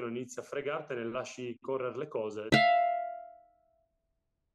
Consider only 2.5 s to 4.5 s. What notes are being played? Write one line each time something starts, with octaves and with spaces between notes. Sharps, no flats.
E5 F5